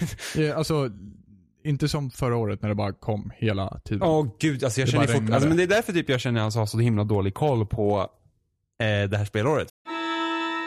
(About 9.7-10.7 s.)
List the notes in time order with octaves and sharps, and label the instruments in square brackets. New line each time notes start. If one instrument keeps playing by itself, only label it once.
[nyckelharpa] E4 A5 [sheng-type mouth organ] A#5 E6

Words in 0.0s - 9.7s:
Eh, Alltså, inte som förra året när det bara kom hela tiden. Åh gud, alltså jag Det känner fort, alltså, men det är därför typ jag känner att jag har så himla dålig koll på eh, det här spelåret.